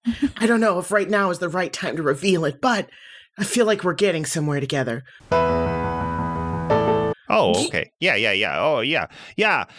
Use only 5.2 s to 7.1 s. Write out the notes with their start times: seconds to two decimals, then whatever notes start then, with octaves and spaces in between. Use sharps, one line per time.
5.31 E2 B4 E5
5.49 E2
5.66 E2
5.84 E2
6.01 E2
6.18 E2
6.35 E2
6.53 E2
6.70 A2 A4 D5
6.88 A3 A4